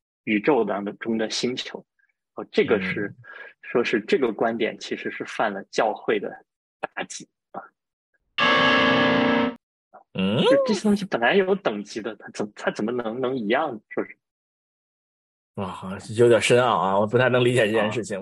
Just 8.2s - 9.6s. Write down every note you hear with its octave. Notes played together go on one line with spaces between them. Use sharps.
A#3 C4 A4 C#5 D5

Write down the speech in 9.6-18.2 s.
嗯，这些东西本来有等级的，它怎它怎么能能一样？说是，哇，有点深奥啊，我不太能理解这件事情。